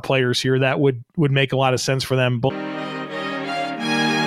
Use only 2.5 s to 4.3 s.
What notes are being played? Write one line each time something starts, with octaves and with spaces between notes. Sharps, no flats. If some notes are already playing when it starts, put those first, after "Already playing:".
Already playing: D#3 G3 C4
D#5
D#3 G3 C#4 D#5
F5
D#3 G3 A#3 G#5